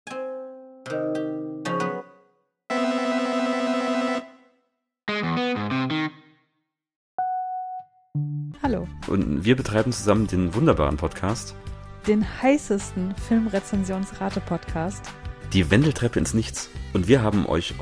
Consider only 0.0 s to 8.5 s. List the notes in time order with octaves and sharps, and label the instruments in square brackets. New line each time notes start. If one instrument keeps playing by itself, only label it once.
[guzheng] C4 G#5
C3 D#3
G4
C#3 F3 C#4
F#3 B3 B4
[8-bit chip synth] B3 C4 E5
[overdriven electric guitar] G#3
E2
B3
G#2
C3
D#3
[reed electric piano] F#5
D3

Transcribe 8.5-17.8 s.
Hallo. und wir betreiben zusammen den wunderbaren Podcast Den heißesten Filmrezensionsrate-Podcast. Die Wendeltreppe ins Nichts. Und wir haben euch